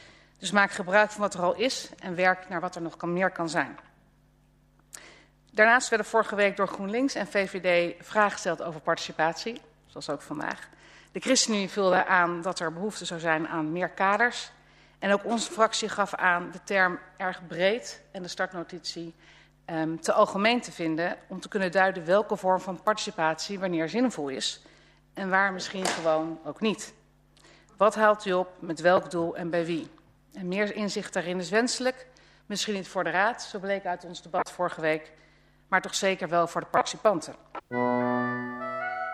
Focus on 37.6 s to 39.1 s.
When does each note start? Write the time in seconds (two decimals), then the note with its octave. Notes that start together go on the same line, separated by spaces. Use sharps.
37.72 B2 B4
38.01 D5
38.60 E5
38.81 F#5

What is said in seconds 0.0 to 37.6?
Dus maak gebruik van wat er al is en werk naar wat er nog meer kan zijn. Daarnaast werden vorige week door GroenLinks en VVD vragen gesteld over participatie, zoals ook vandaag. De ChristenUnie vulde aan dat er behoefte zou zijn aan meer kaders. En ook onze fractie gaf aan de term erg breed en de startnotitie um, te algemeen te vinden om te kunnen duiden welke vorm van participatie wanneer zinvol is en waar misschien gewoon ook niet. Wat haalt u op, met welk doel en bij wie? En meer inzicht daarin is wenselijk, misschien niet voor de Raad, zo bleek uit ons debat vorige week, maar toch zeker wel voor de participanten